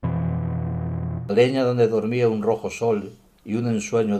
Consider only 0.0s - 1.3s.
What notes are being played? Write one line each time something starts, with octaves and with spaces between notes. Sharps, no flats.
F2 B2 E3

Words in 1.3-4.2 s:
leña donde dormía un rojo sol y un ensueño